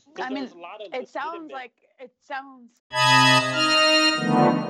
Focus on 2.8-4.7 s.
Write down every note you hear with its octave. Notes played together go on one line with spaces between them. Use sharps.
C3 D#5 A5 B5 G#6
D#4 D#5 F6
D3 D#3 F3 A3 B3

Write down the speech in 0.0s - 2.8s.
I mean, it sounds like it sounds